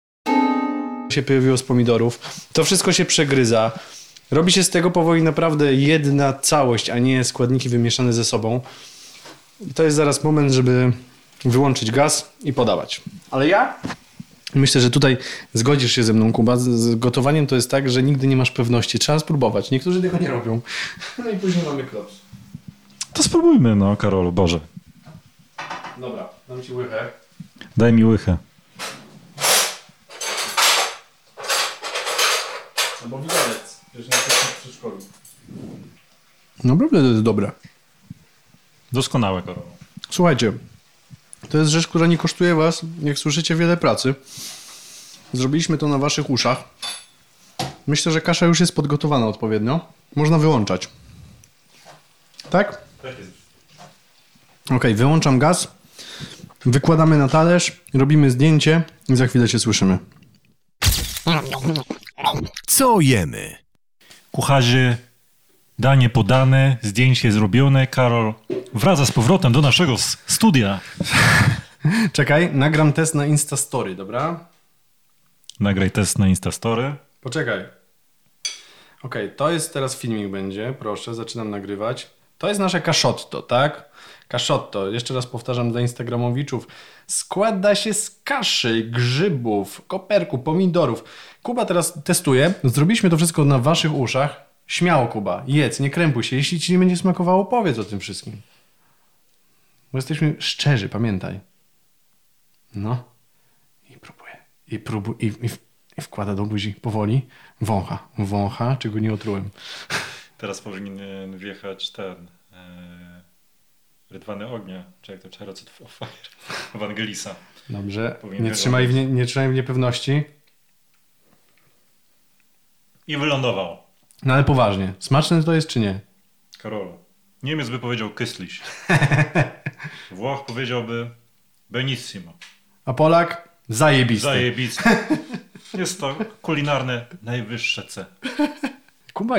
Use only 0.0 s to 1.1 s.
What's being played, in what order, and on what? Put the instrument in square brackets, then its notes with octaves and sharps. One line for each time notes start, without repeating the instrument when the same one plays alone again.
[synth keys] B3 C4 D4 [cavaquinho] D#4 G#4 A4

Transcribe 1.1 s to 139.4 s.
się pojawiło z pomidorów. To wszystko się przegryza. Robi się z tego powoli naprawdę jedna całość, a nie składniki wymieszane ze sobą. I to jest zaraz moment, żeby wyłączyć gaz i podawać. Ale ja myślę, że tutaj zgodzisz się ze mną, Kuba. Z, gotowaniem to jest tak, że nigdy nie masz pewności. Trzeba spróbować. Niektórzy tego nie robią. No i później mamy klops. To spróbujmy, no, Karolu, Boże. Dobra, dam ci łychę. Daj mi łychę. Albo widelec. Przecież na przedszkolu. Naprawdę to jest dobre. Doskonałe, Karolu. Słuchajcie, to jest rzecz, która nie kosztuje was, jak słyszycie, wiele pracy. Zrobiliśmy to na waszych uszach. Myślę, że kasza już jest podgotowana odpowiednio. Można wyłączać. Tak? Tak jest. Okej, wyłączam gaz. Wykładamy na talerz, robimy zdjęcie i za chwilę się słyszymy. Co jemy? Kucharzy, danie podane, zdjęcie zrobione. Karol wraca z powrotem do naszego studia. Czekaj, nagram test na Instastory, dobra? Nagraj test na Instastory. Poczekaj. Okej, to jest teraz filmik będzie, proszę, zaczynam nagrywać. To jest nasze kaszotto, tak? Kaszotto, jeszcze raz powtarzam dla instagramowiczów, składa się z kaszy, grzybów, koperku, pomidorów. Kuba teraz testuje, zrobiliśmy to wszystko na waszych uszach. Śmiało Kuba, jedz, nie krępuj się. Jeśli ci nie będzie smakowało, powiedz o tym wszystkim. Bo jesteśmy szczerzy, pamiętaj. No. I próbuje. I, próbu, i, i, i wkłada do buzi powoli. Wącha. Wącha, czego nie otrułem. Teraz powinien wjechać ten... E, Rydwany Ognia, czy jak to Chariots of Fire, Ewangelisa. Dobrze. Powinien Nie trzymaj, w nie, nie trzymaj w niepewności. I wylądował. No ale poważnie. Smaczne to jest czy nie? Karol. Niemiec by powiedział kysliś. Włoch powiedziałby benissimo. A Polak? Zajebisty. Zajebiste. Jest to kulinarne najwyższe C. Kuba